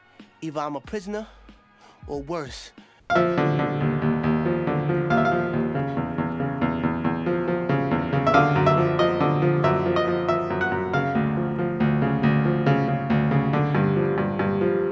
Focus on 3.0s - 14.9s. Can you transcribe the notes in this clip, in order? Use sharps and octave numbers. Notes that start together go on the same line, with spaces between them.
F5
F3 E5
D3
D3
D#2
D#2
D#2
F3
D3
F3
D#2 F5
E5
F5
F3
D#2
C#3
E2
E2
C#3
E2
E2
E2
F3
F3
C#3
E2
C#3
E5
D3 F5
F#2
E5
F3
F3 D#5
D3
F3
F#2 E5
F3
D#5
F3
F3 E5
F#2
F#5
F#2
C#3 F5
D2
F3
F3
D2
C#3
D2
F3
C#3
C#3
D2
C#3
D3
G2
F3
G2
G2
F3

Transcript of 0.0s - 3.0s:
Either I'm a prisoner or worse,